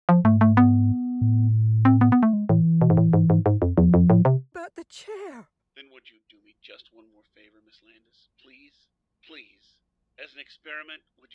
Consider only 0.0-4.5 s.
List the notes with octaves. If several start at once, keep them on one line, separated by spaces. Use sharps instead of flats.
F3
G#2 A3
A3
B3
A2
C4
B3
B3
A3
G#3
A2 E3
B2
G#2
A2
G#2
G#2
G#2
F2
E2 F3
F2
A2
C3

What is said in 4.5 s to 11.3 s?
but the chair. Then would you do me just one more favor, Miss Landis? Please? Please? As an experiment, would